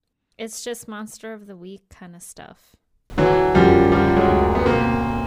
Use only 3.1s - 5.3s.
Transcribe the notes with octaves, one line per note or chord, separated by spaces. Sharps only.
D3 E3 F#3
F#2 F3 G3
D3 F3 G3
F#3 G#3
D2
B3
B2 A#3 C4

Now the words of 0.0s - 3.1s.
it's just monster of the week kind of stuff.